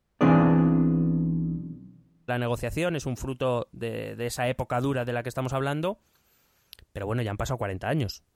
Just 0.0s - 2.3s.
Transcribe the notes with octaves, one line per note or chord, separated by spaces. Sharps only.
B1 E3 C4 D4 G#4 D5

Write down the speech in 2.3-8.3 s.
la negociación, es un fruto de, de esa época dura de la que estamos hablando, pero bueno, ya han pasado 40 años.